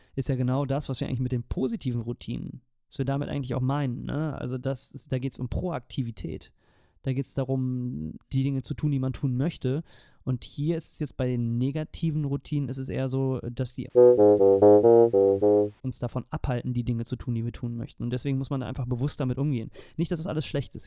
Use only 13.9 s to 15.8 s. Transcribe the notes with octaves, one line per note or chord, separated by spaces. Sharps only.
B2
G#2
G2
G#2
A#2
G2
G#2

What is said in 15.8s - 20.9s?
uns davon abhalten, die Dinge zu tun, die wir tun möchten. Und deswegen muss man da einfach bewusst damit umgehen. Nicht, dass es alles schlecht ist.